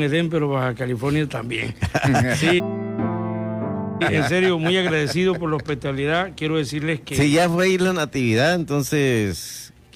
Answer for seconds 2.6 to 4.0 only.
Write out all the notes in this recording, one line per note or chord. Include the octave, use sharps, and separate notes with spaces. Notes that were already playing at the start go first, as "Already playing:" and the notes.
Already playing: A2 G3 E5
A2 F3 A3
G2 D3 A3